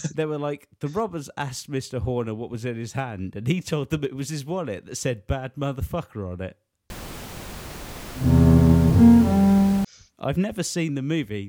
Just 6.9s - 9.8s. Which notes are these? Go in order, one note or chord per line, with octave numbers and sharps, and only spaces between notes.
E2 C3
F2 A#3
G3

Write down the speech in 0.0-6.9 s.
They were like, the robbers asked Mr. Horner what was in his hand, and he told them it was his wallet that said bad motherfucker on it.